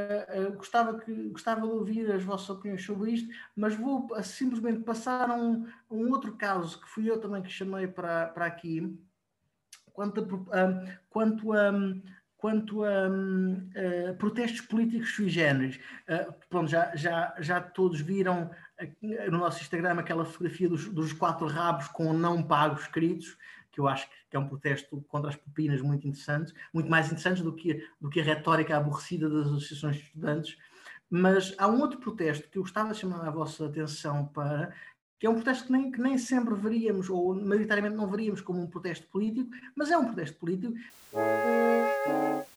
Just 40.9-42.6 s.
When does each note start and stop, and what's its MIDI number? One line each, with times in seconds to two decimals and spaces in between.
41.13 41.36 45
41.13 42.38 68
41.13 42.38 73
41.43 41.82 58
42.06 42.36 50
42.06 42.36 60
42.06 42.36 63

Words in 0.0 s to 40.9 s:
gostava, que, gostava de ouvir as vossas opiniões sobre isto, mas vou simplesmente passar a um, um outro caso que fui eu também que chamei para, para aqui, quanto a, quanto a, quanto a, a protestos políticos sui generis. Uh, pronto, já, já, já todos viram no nosso Instagram aquela fotografia dos, dos, quatro rabos com não pagos escritos, que eu acho que é um protesto contra as pupinas muito interessante, muito mais interessantes do que, do que a retórica aborrecida das associações de estudantes. Mas há um outro protesto que eu gostava de chamar a vossa atenção para, que é um protesto que nem, que nem sempre veríamos, ou maioritariamente não veríamos como um protesto político, mas é um protesto político,